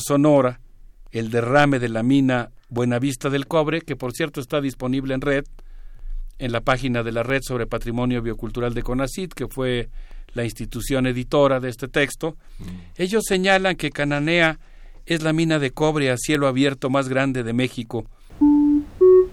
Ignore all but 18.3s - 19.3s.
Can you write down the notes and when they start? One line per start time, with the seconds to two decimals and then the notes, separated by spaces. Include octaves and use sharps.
18.41 D4
19.01 F#4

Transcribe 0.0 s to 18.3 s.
Sonora, el derrame de la mina Buenavista del Cobre, que por cierto está disponible en red, en la página de la Red sobre Patrimonio Biocultural de CONACIT, que fue la institución editora de este texto, mm. ellos señalan que Cananea es la mina de cobre a cielo abierto más grande de México